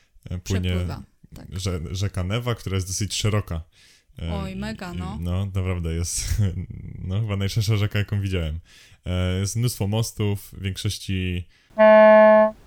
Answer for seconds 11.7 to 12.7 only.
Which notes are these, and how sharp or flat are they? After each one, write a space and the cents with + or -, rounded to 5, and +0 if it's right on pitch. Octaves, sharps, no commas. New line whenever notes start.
A3 -35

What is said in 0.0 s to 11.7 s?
e, płynie Przepływa. Tak. rze, rzeka Newa, która jest dosyć szeroka. E, Oj, mega, no. No, naprawdę jest, no chyba najszersza rzeka, jaką widziałem. E, Jest mnóstwo mostów, w większości